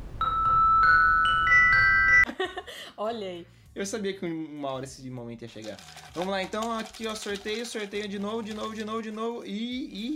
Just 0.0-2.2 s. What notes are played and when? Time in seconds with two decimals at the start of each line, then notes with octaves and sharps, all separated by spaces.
0.21 E6
0.45 E6
0.83 F#6
1.25 F#7
1.47 B6
1.73 G6
2.08 B6